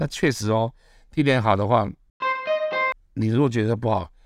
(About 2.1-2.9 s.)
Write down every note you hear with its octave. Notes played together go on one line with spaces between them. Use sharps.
C5
D#5
C5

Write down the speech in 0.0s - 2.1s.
但确实哦，地点好的话，